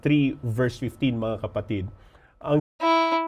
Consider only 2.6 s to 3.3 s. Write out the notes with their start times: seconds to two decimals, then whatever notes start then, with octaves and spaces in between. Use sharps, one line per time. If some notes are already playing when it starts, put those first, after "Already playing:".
2.81 E4